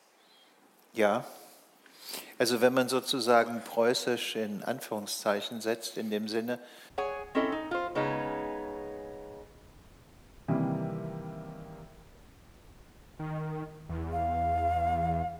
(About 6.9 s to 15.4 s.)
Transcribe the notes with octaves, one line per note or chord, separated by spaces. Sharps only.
G#4 C#5 F#5 G#5
C4 C#4 E4 A4 D#5
D#4
F4 C5
C#3 G#3 B3 C#4 D#4
C3 D#3 E3 G3 A#3
D#3
E2
F5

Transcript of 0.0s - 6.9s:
Ja, also wenn man sozusagen preußisch in Anführungszeichen setzt, in dem Sinne,